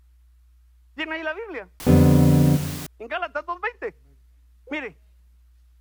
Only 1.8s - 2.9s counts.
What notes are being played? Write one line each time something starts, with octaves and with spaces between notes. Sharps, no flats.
F2 D3 G3 B3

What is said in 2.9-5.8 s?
En Gálatas 2.20. Mire,